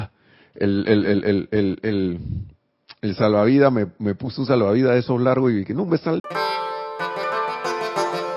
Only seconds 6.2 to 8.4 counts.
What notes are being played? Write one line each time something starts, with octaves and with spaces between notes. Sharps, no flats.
D5
F3
G3 A4 C5
F3 B4 D5
G3
D5
A3 A4 C5
B3
B3 F4 A4
A3
G3 F4 A4
F3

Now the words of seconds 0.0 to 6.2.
el, el, el, el, el, salvavidas me, me puso un salvavidas de esos largos y dije, no, me sal